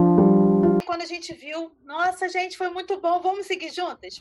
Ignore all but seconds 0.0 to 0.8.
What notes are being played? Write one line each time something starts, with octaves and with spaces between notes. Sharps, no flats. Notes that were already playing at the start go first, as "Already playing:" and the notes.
Already playing: F3 D4
G3
F4